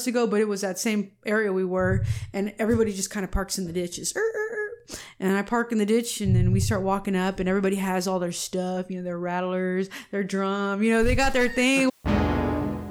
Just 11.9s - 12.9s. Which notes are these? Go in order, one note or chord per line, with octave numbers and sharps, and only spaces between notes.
A#1 E2 G#2 B2 D3 G#3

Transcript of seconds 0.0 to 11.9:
to go, but it was that same area we were, and everybody just kind of parks in the ditches. And I park in the ditch, and then we start walking up, and everybody has all their stuff, you know, their rattlers, their drum, you know, they got their thing.